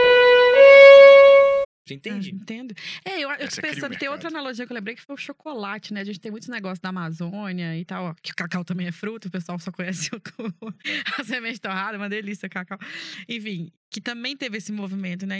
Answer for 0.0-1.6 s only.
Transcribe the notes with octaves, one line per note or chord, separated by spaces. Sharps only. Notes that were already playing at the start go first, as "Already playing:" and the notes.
Already playing: B4
C#5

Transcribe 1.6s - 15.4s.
Você entende? Ah, entendo. É, eu, eu tô o pensando, tem outra analogia que eu lembrei que foi o chocolate, né? A gente tem muitos negócios da Amazônia e tal, ó, que o cacau também é fruto, o pessoal só conhece o, a semente torrada, uma delícia cacau. Enfim, que também teve esse movimento, né?